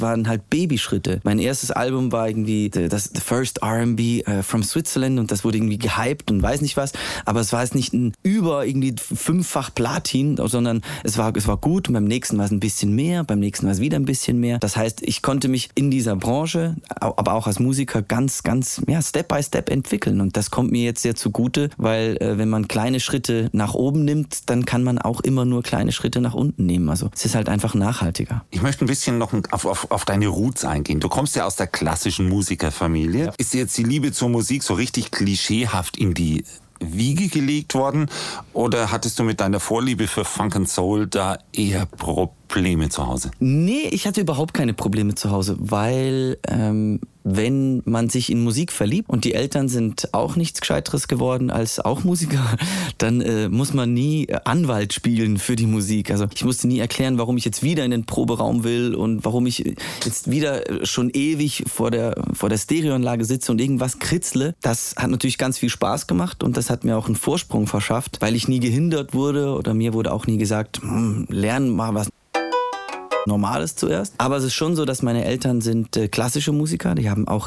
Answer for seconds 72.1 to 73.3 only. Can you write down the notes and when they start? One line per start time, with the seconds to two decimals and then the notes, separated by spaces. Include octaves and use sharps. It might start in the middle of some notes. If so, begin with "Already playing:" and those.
72.34 B3 E4 D5 G5
72.52 B4
72.73 G4
72.88 F#3 C#4
73.11 G#3 B4 C5 D#5